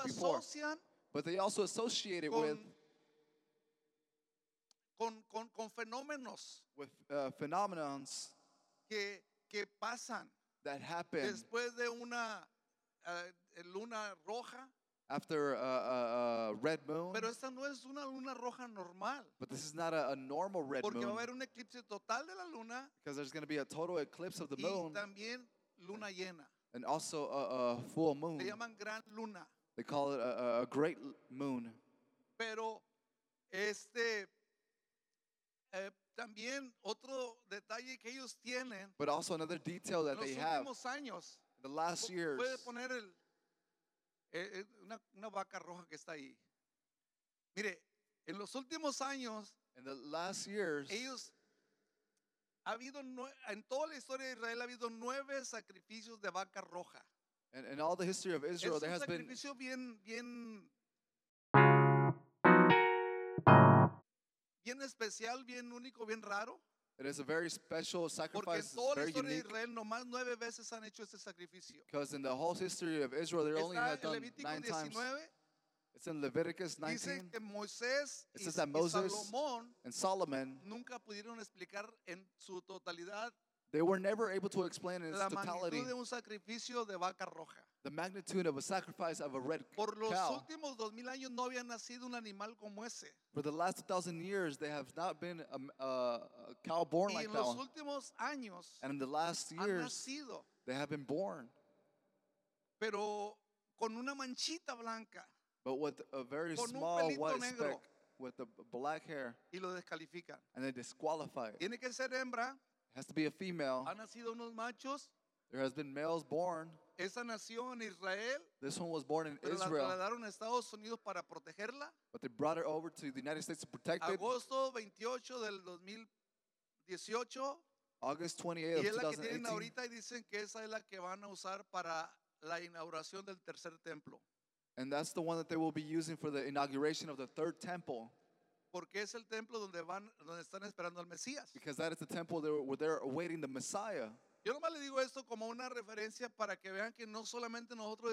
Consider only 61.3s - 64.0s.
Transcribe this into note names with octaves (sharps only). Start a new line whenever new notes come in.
C#3 G#3 C#4 F4 F#4
F3 F#3 B3 D#4 F#4
F#4 A#4 F#5 G#5 A#5
A2 C#3 F3 F#3 A#3 D#5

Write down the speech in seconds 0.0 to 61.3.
before. asocian But they also associate it with con, con, con, con fenómenos with uh, phenomenons que, que pasan that happen después de una eh, luna roja. after a, a, a red moon. Pero esta no es una luna roja normal. But this is not a, a normal red Porque va a moon haber un eclipse total de la luna because there's going to be a total eclipse of the y moon también luna llena. and also a, a full moon. Le llaman gran luna. They call it a, a- great moon. Pero este eh, también otro detalle que ellos tienen But also another detail en that los they have últimos años. the last years. Puede poner el, eh, eh, una, una vaca roja que está ahí. Mire, en los últimos años In the last years, ellos ha habido en toda la historia de Israel ha habido nueve sacrificios de vaca roja. and in all the history of Israel, es there un has been sacrificio bien, bien,